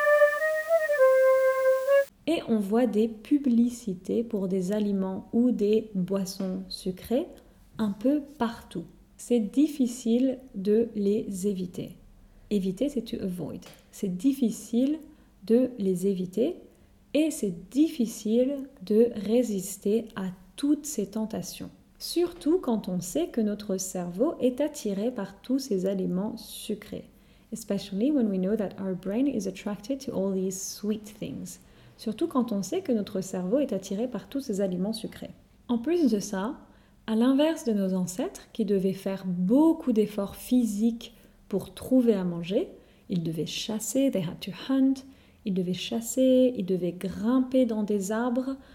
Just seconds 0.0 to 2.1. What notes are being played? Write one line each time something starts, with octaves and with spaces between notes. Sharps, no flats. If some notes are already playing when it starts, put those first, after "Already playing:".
Already playing: D5
D#5
E5
D#5
D5
C5
C#5